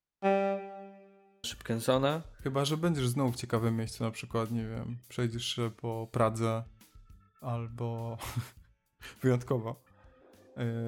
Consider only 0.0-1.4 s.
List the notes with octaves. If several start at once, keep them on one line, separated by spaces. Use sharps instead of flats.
G3